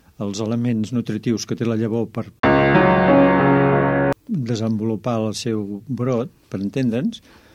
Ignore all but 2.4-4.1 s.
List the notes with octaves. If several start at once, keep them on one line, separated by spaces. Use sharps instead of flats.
C#2
F#3
C#4
C#3
C#2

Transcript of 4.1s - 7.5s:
desenvolupar el seu brot, per entendre'ns,